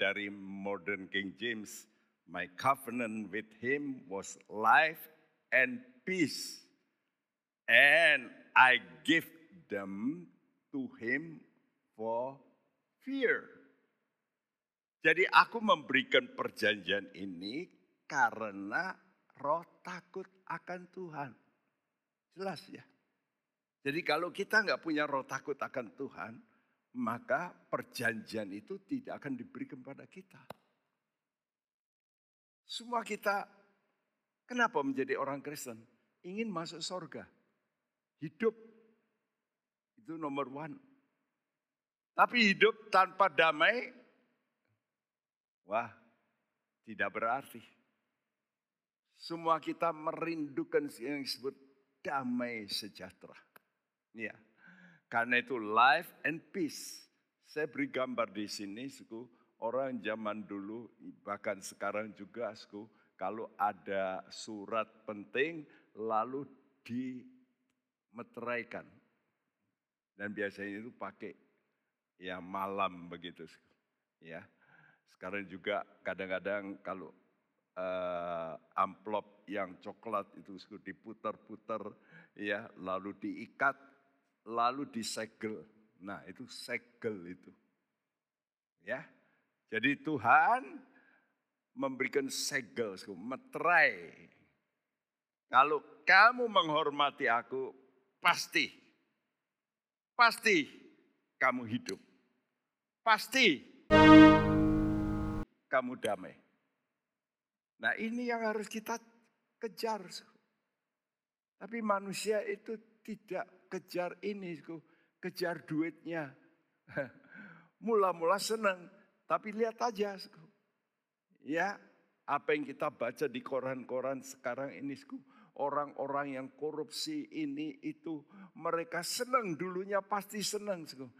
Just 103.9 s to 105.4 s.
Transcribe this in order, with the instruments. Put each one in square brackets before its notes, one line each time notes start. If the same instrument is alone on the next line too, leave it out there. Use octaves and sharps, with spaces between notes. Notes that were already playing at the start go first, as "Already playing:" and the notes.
Already playing: [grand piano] G#2 D#3 G#3 [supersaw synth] D#4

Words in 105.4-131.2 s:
kamu damai. Nah ini yang harus kita kejar. Tapi manusia itu tidak kejar ini, kejar duitnya. Mula-mula senang, tapi lihat aja. Ya, apa yang kita baca di koran-koran sekarang ini, orang-orang yang korupsi ini itu mereka senang dulunya pasti senang,